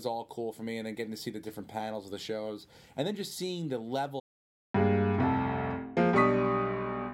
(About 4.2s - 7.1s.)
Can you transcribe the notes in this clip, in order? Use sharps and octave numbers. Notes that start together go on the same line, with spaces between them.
G2 G#3 A#3
F1 C2 A4
F3 G#3 A#3
B1 G3 D4 C#6 D#6 B6